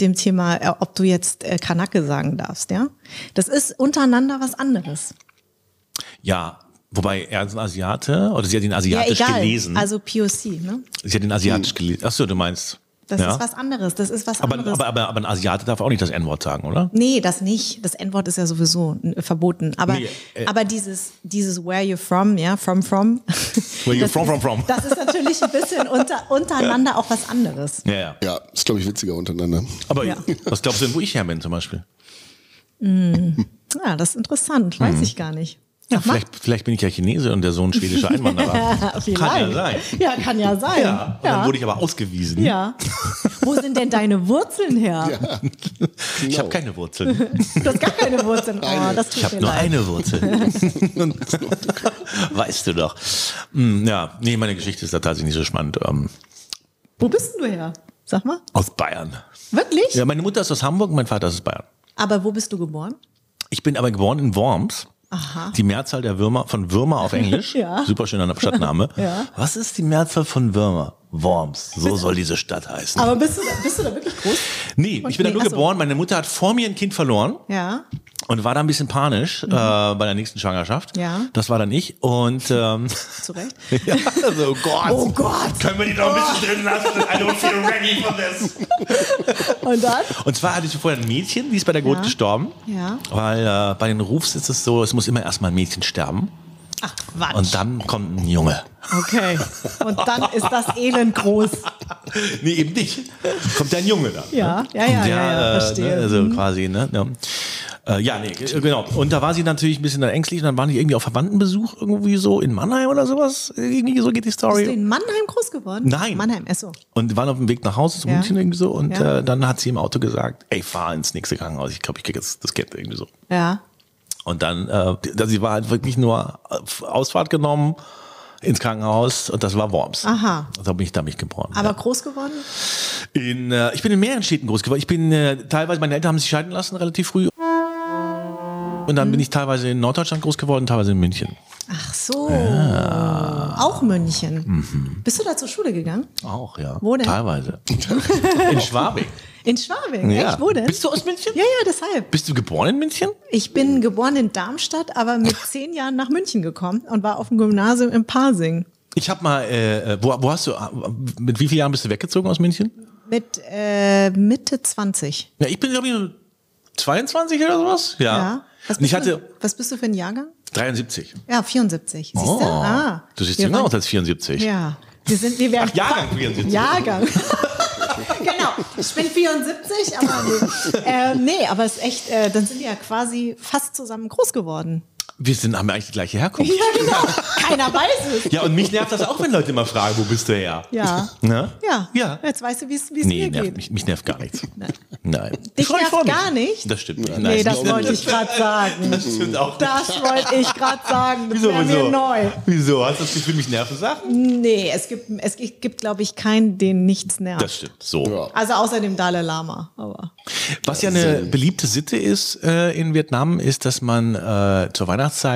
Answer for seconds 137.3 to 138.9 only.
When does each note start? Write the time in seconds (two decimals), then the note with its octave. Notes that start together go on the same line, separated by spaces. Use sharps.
137.39 E4
137.63 E4
137.87 F3
138.10 F3
138.34 F3
138.57 D2